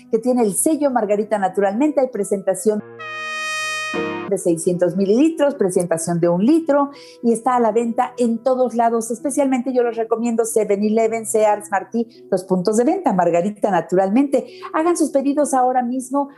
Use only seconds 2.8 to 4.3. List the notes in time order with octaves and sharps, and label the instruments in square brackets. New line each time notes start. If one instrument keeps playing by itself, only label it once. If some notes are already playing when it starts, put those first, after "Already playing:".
Already playing: [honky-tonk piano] A#2 A#3
[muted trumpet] D#5
[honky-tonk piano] G#2 F3 A#3 D#4 A#4